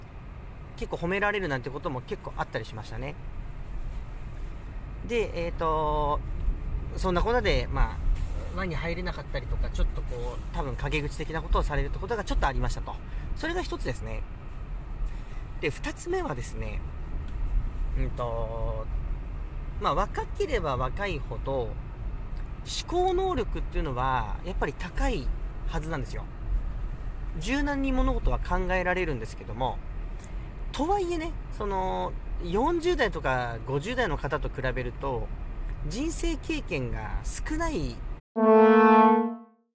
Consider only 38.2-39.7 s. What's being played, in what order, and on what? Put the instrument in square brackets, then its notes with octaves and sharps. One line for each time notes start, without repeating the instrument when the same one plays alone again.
[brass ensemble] A3 A#3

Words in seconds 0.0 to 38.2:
結構褒められるなんてことも結構あったりしましたね。で、えっ、ー、と、そんなこんなで、まあ、輪に入れなかったりとか、ちょっとこう、多分陰口的なことをされるってことがちょっとありましたと。それが一つですね。で、二つ目はですね、うんと、まあ、若ければ若いほど、思考能力っていうのは、やっぱり高いはずなんですよ。柔軟に物事は考えられるんですけども、とはいえね、その、40代とか50代の方と比べると、人生経験が少ない